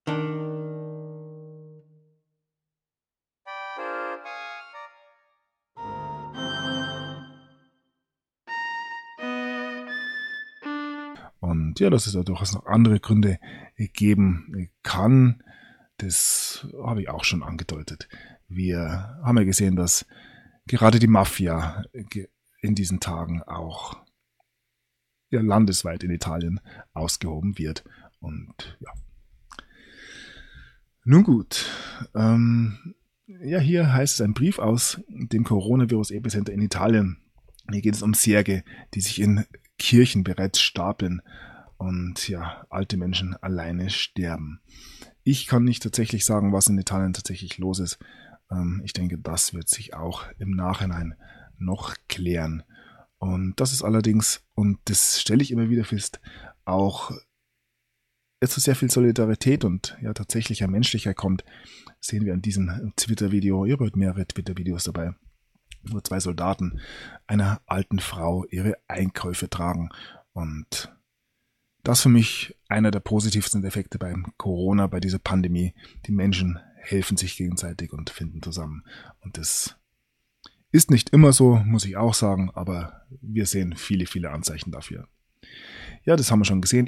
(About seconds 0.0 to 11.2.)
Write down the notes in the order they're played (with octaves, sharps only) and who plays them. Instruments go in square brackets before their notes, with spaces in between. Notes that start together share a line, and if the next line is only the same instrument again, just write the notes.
[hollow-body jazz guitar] D#3 D4
[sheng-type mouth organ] D5 G5 B5
D4 F4 G#4 A#4 C5
F5 G#5 C#6 D#6
F6
D5 A#5
[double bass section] G#1 D2 [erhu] A#4
[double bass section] G1 E3 C4 [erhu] G6
[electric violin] A#5
B3 D#5
A6
D4